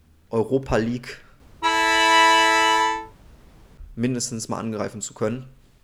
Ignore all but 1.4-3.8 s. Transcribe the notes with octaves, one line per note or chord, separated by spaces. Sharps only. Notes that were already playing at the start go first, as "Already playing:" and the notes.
E4 A4 B5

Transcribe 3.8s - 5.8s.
mindestens mal angreifen zu können.